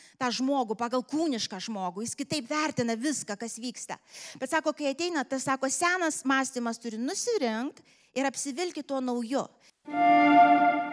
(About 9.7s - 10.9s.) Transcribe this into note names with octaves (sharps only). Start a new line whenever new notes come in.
D4 F5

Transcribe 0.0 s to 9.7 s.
tą žmogų, pagal kūnišką žmogų. Jis kitaip vertina viską, kas vyksta. Bet sako, kai ateina, tas sako, senas mąstymas turi nusirinkti ir apsivilkti tuo nauju.